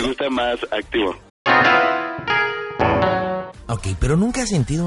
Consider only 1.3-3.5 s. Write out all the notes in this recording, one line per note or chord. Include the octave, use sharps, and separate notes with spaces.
B3 C4 D#4 F4 G#4 C#5
B3 E4 F4 B4 E5 F5
G#4 A#4
A1 E2 A2
F#3